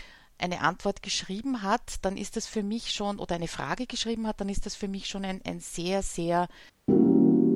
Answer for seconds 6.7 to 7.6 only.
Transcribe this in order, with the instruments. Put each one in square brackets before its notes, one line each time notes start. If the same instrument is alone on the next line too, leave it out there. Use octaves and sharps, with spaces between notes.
[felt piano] E3 G3 A#3 C#4 F#4